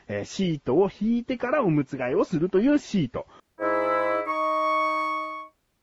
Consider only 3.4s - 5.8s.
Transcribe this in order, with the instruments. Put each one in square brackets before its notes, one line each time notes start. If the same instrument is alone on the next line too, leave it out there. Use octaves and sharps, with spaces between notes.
[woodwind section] G#2 E4
D#4 C#6